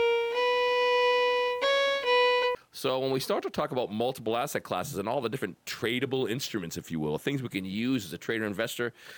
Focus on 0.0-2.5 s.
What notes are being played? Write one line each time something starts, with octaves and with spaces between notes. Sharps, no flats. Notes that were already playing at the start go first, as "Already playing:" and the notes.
Already playing: A#4
B4
C#5
B4